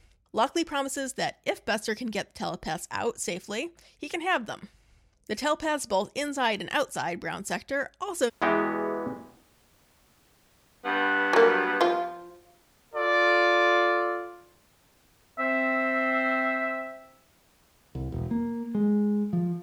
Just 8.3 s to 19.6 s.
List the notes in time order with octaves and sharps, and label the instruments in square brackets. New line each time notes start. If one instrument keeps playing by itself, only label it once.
[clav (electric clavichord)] E2 E3 G#3 B3 F#4 G4
[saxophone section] G2 B3
[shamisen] F#3 A#3
F3 F4
[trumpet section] F4 A4 D5
[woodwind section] C4 C5 [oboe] E5
[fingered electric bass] C2
E1
A#3
G#3
F3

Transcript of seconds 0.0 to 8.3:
Lockley promises that if Bester can get the telepaths out safely, he can have them. The telepaths, both inside and outside Brown Sector, also